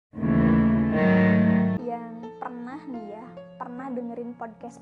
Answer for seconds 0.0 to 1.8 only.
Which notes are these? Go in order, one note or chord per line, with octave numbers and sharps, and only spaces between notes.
D#2 C#3 E3 A3
G#2 D#3 F#3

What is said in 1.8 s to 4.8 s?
yang pernah nih ya pernah dengerin podcast